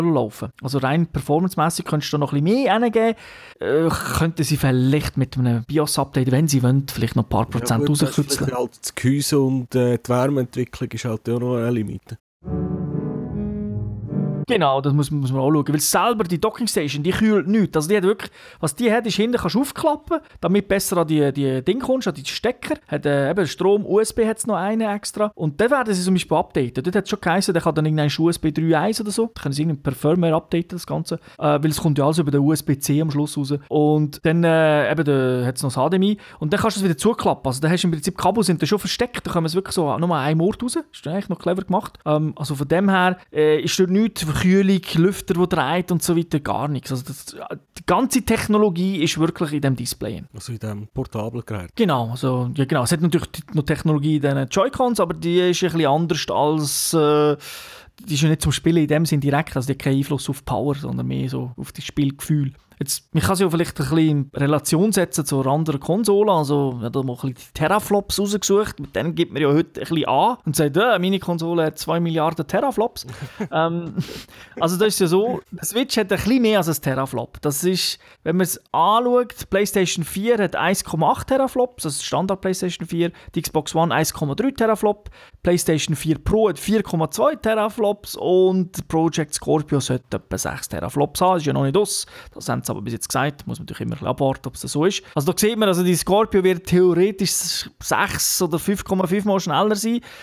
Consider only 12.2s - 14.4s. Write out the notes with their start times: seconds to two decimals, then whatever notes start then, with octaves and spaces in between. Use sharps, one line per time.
12.44 D#2 G#2 D3 F3 F#3
12.86 B2 D3 D#3 F#3 G#3 B3
13.26 B1 E2 G#3
13.67 B1 G#2
14.07 B2 D3 D#3 F3 G3 A#3